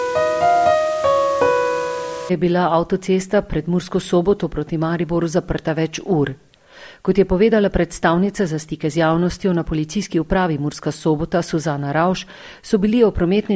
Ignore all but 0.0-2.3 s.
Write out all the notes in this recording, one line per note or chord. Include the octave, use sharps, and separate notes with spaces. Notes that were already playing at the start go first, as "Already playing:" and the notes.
Already playing: B4
D#5
F5
D#5
C#5
B4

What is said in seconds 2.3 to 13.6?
je bila avtocesta pred Mursko soboto proti Mariboru zaprta več ur. Kot je povedala predstavnica za stike z javnostjo na policijski upravi Murska sobota Suzana Rauš, so bili o prometni